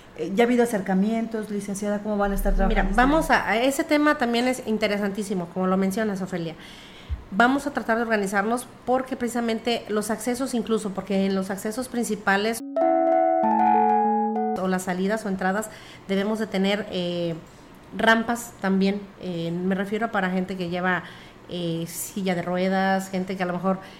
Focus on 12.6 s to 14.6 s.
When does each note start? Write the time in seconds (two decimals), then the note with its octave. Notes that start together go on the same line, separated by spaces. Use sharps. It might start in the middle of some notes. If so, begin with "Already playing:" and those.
Already playing: C#4
12.76 E5
12.81 E4 F#5
13.07 E5
13.12 E4 F#5
13.43 A3 A5
13.51 G#5
13.59 F#5
13.67 G#5
13.74 A4
13.89 G#5
14.05 A3
14.35 A4 F#5